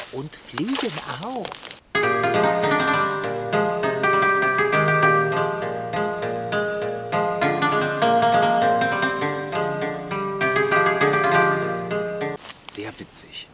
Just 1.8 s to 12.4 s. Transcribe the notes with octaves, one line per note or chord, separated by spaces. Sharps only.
G#4
A#2 G4
F4
F3 G#3
D#4
D3 D#4
D4
C4
D4
G3
A#2
F3 G#3
C3 D#4
G4
G3
G4
C3 G4
G#4
D#3 G#3 G4
G4
A#2 G4
F3 G#3
A#2
F3 G#3
A#2
G#3
A#2
F3 G#3
D3 F4
D4
G#3
C4
A#2 A#3
A#3
F3 G#3
A#3
A#2 C4
C4
G3
C4
D3
F3 G#3
D3
G3
C3 G4
G#4
F3 G#3 G4
G#4
D3 G#4
G4
F4
F3 G#3 G4
A#2
G#3
D3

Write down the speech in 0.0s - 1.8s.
Und fliegen auch.